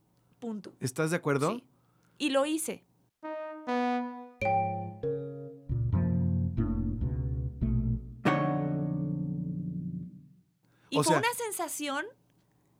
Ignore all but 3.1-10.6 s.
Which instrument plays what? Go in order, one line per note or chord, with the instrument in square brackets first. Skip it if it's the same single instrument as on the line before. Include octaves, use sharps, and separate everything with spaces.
[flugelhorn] D#4
B3
[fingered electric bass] G#2 F3 [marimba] C#5 [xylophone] G5 D7
[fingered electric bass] C#3 [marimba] A#4
[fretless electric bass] C#2 A#2
F#2 C3 F3 A#3
F1 A2 A#3 D4
C#2 B2
A#1 B2 A3
[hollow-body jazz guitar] B1 F2 D3 D#4 C#5 F#5